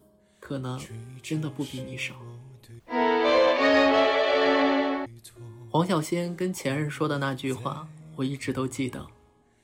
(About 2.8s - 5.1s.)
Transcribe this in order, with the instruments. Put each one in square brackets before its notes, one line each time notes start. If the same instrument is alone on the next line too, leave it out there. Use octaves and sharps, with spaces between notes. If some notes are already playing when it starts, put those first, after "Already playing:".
[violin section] B3 E4 A4 A#4
C5 D5
C#4 F#4 A4 C#5 D#5
D5 E5
C#4 F#4 A4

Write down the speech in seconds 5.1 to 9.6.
黄小仙跟前任说的那句话，我一直都记得。